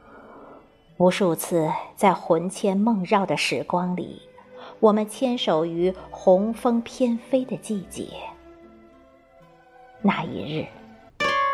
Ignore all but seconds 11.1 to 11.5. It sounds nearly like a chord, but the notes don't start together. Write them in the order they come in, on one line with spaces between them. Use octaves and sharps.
D5 C#5 C6